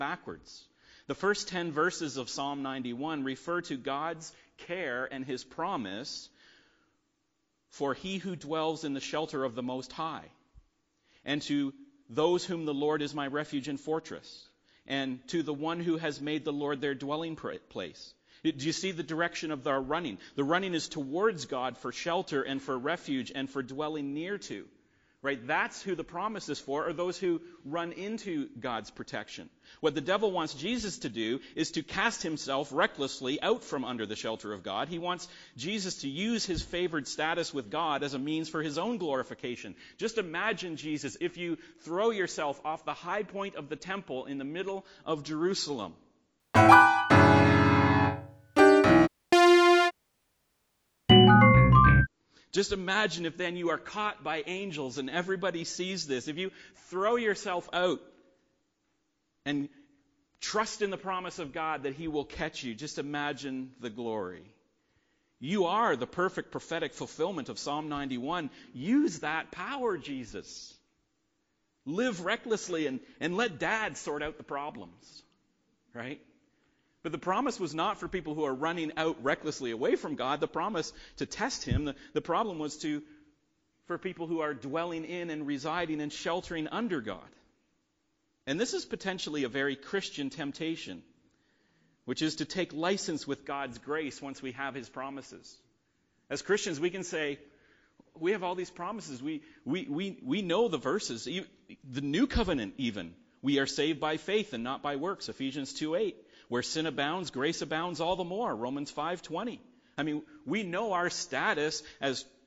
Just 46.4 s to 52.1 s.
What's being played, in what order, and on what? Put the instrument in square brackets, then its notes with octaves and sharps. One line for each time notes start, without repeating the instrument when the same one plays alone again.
[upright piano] G#1 A2 E4 F#5
G5 G#5 A#5 B5 D6 F#6
F#2 A2 C#3 D4
D4 D#4 G4
B1 E3
[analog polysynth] F4
[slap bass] A#2 G3 G#3 [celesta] F#4 F#5 F#7
[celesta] G#5 D#6 F#6
C5 C#6 C7
[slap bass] B1 C3
[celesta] C6 D6
[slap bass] C2 G#2 D3 [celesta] G6